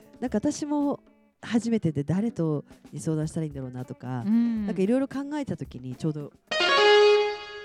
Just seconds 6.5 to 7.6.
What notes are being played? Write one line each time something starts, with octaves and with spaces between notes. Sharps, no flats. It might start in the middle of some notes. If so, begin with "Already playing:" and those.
D#5
F4
C#5
G#4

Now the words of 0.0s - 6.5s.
なんか私も初めてで誰とに相談したらいいんだろうなとか、うん。なんかいろいろ考えた時にちょうど